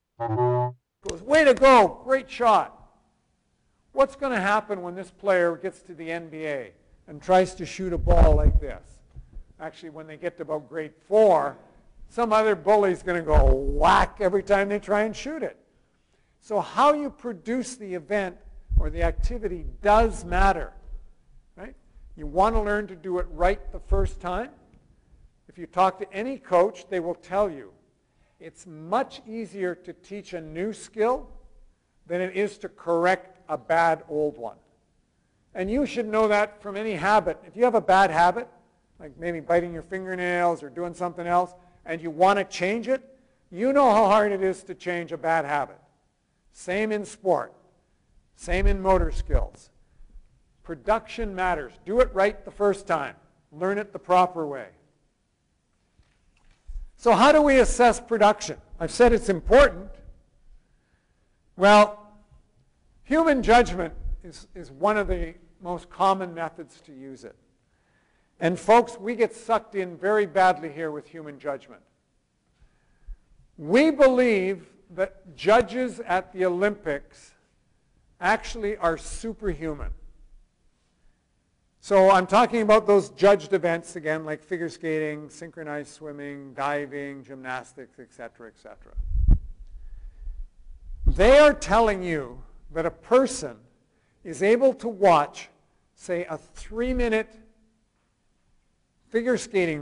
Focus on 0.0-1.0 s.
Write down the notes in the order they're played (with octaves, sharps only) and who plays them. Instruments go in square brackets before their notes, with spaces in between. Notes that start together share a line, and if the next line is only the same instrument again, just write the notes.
[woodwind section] A#2
A2
B2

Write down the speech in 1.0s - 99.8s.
goes, way to go, great shot. What's going to happen when this player gets to the NBA and tries to shoot a ball like this? Actually when they get to about grade four, some other bully's going to go whack every time they try and shoot it. So how you produce the event or the activity does matter. Right? You want to learn to do it right the first time. If you talk to any coach, they will tell you it's much easier to teach a new skill than it is to correct a bad old one. And you should know that from any habit. If you have a bad habit, like maybe biting your fingernails or doing something else, and you want to change it, you know how hard it is to change a bad habit. Same in sport. Same in motor skills. Production matters. Do it right the first time. Learn it the proper way. So how do we assess production? I've said it's important. Well, human judgment is, is one of the most common methods to use it. And folks, we get sucked in very badly here with human judgment. We believe that judges at the Olympics actually are superhuman. So I'm talking about those judged events again, like figure skating, synchronized swimming, diving, gymnastics, etc., etc. They are telling you that a person is able to watch, say, a three-minute figure skating